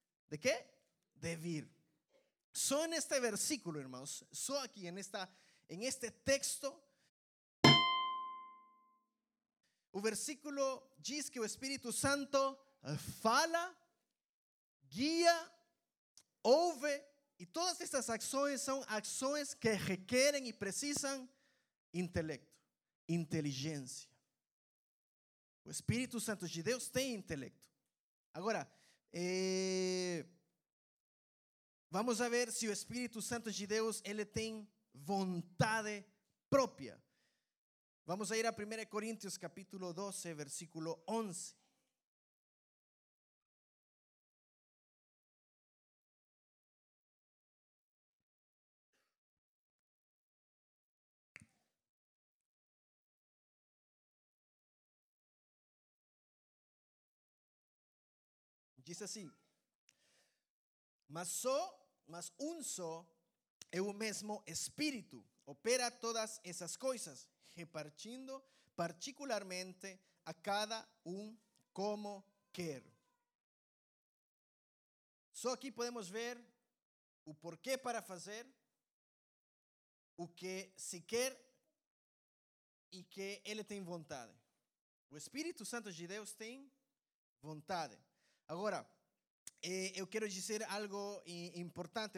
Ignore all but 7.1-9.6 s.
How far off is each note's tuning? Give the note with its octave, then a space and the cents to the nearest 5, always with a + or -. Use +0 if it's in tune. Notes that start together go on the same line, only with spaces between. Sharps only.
C6 -10